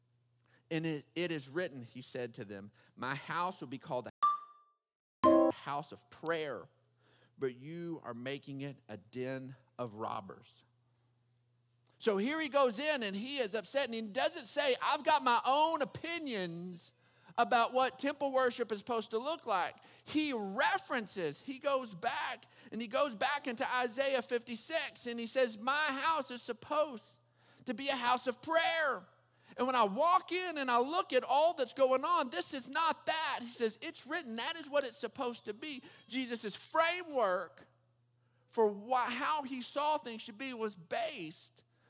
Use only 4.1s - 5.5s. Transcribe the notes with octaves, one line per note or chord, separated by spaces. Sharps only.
D6
C4 E4 C#5 D#5 C6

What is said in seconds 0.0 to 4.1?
And it, it is written, he said to them, My house will be called a